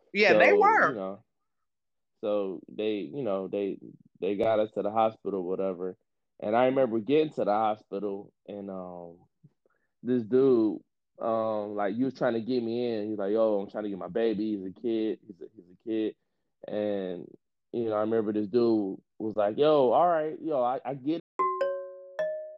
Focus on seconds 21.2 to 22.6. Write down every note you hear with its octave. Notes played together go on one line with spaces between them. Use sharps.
F#4
C#5
D#5